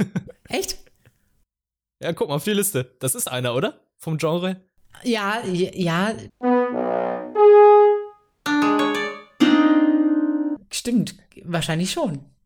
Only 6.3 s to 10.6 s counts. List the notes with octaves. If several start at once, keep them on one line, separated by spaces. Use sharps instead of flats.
B3
B1
G#4
D4
G#3
C#5
D5
C4 D4 D#4 F4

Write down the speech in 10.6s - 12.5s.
stimmt. Wahrscheinlich schon,